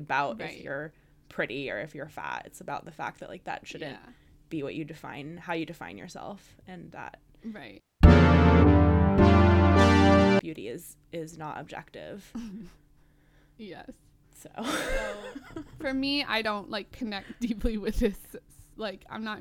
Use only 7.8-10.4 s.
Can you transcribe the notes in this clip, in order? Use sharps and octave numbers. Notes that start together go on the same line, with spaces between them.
E2 C#3 F3 A#3 D4 A4
G2 D3 G3
F2 A2 G3 D4 F4
A#2 G3 D4 G4 D5